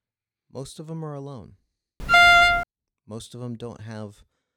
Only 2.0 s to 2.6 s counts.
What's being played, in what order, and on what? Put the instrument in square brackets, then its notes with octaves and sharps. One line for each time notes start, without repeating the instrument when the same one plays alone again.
[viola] F5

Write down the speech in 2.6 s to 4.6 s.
Most of them don't have